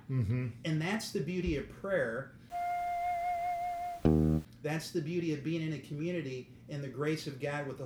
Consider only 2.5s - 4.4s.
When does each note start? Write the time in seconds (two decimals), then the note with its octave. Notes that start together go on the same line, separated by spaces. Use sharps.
2.52 F5
4.05 D#2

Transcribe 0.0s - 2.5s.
Mm-hmm. and that's the beauty of prayer.